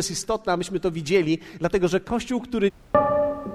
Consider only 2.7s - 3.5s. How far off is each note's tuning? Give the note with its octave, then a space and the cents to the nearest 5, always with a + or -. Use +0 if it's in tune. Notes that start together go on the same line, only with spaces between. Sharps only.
C#4 +25 D5 +0